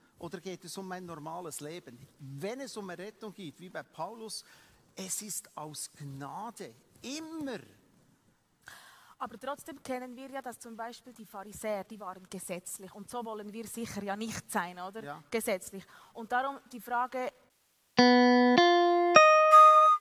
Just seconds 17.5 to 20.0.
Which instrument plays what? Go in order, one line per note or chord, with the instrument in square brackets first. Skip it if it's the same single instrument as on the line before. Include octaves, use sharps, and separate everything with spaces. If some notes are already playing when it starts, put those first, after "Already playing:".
[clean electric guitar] B3
F4
D#5
[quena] D#6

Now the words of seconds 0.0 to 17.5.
oder geht es um ein normales Leben? Wenn es um Errettung geht, wie bei Paulus, es ist aus Gnade, immer. Aber trotzdem kennen wir ja, dass zum Beispiel die Pharisäer, die waren gesetzlich. Und so wollen wir sicher ja nicht sein, oder? Ja. Gesetzlich. Und darum die Frage,